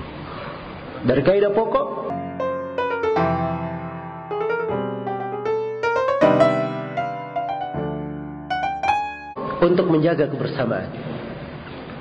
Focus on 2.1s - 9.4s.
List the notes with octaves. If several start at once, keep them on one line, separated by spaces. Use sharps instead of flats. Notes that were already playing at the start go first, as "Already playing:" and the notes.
Already playing: F#2 C#3 F3 A#3 F5
C5
B4
A#4
A4
F2 C3 E3 G4
G#4
A4
A#4
A4
B2 G3 C4 G#4
G4
G4
G#4
A4
A#4
C5
C#5
C3 D#3 G3 B3 D4 D#5
E5
F5
F5
G5
F#5
D2 D3 F3 A3 D4
F#5
G5
G5
G#5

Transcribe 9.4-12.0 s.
untuk menjaga kebersamaan